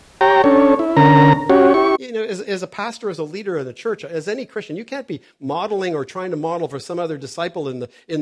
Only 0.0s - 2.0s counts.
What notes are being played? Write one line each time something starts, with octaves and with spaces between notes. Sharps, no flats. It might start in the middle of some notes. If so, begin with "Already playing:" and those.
G4 C#5 G5 A#5
C#4 D4 A4 C#5
E4
D3 C#4 A#4 A#5
C#4 F#4 G4 C#5
E4 G4 C#6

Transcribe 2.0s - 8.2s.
you know, as, as, a pastor, as a leader of the church, as any Christian, you can't be modeling or trying to model for some other disciple in the, in